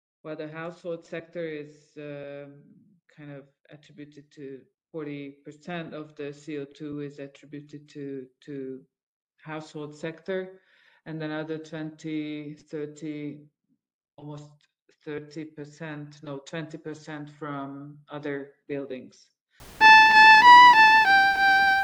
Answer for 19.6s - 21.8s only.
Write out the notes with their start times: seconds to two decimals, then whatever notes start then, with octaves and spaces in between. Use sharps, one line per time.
19.82 A5
20.13 A5
20.45 B5
20.76 A5
21.08 G5
21.38 G5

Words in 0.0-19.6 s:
the household sector is uh, kind of attributed to 40% of the CO2 is attributed to to household sector, and another 20, 30 almost 30%, no, 20% from other buildings.